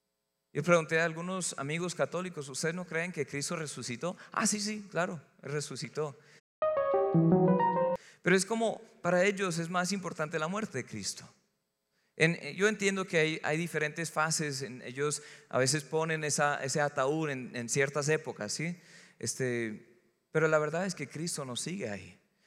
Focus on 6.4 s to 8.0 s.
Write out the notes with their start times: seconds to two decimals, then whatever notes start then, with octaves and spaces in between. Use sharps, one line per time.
6.62 D#5
6.77 C#5
6.94 G4
7.14 E3
7.32 F#3
7.48 B4
7.60 A#5
7.76 C5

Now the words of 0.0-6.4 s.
Yo pregunté a algunos amigos católicos, ¿ustedes no creen que Cristo resucitó? Ah, sí, sí, claro, resucitó.